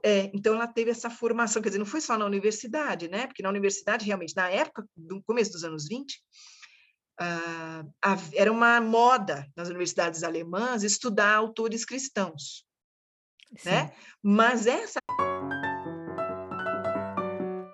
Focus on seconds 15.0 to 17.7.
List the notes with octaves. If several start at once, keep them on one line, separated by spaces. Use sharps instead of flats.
B5
F#2 C#5 C#6
C#3
G6
F#2 A5 A6
E3
F#2
E5 E6
F#2
F#3 E6
F#6
E5 E6
G2
E5 E6
G2
F#3 D5 D6
F#3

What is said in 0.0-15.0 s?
é, então ela teve essa formação, quer dizer, não foi só na universidade, né? Porque na universidade, realmente, na época, do começo dos anos 20, ah, era uma moda nas universidades alemãs estudar autores cristãos, né? Mas essa